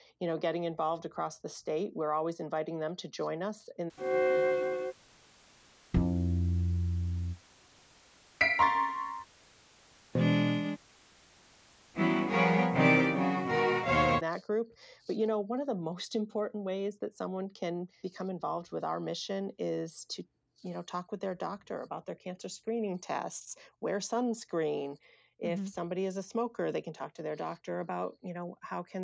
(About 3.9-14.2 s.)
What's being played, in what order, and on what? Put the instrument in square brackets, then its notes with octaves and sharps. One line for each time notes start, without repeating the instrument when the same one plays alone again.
[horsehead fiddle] F#4 C5
[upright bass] F2 E4
[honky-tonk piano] B6 C7 D7
A#5 C6 C#6 A6
[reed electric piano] B2 [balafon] E3 [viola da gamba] G#3 D4
[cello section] E3 F#3 G3 B3 C#4 E4
F3 G3 B3 G#4 A#4 C#5
C3 D#3 E3 C4 G4 D5
C#3 F#3 F#4
B2 D#3 G#3 F#4 A#4
D#2 B2 C5 C#5 F5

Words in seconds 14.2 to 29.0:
that group. But you know, one of the most important ways that someone can become involved with our mission is to you know talk with their doctor about their cancer screening tests wear sunscreen if mm-hmm. somebody is a smoker they can talk to their doctor about you know how can